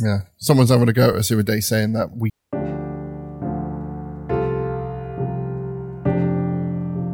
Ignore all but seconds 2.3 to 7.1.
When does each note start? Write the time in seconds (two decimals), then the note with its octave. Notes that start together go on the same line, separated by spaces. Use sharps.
2.53 D2 D3 F3 D4 G4
3.42 D2 D3 F3
4.29 C2 C3 F3 F4 A4
5.18 C2 C3 F3
6.05 F1 F2 C3 F3 D4 G4
6.95 C3 F3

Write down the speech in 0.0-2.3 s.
Yeah, someone's having a go at us the other day saying that we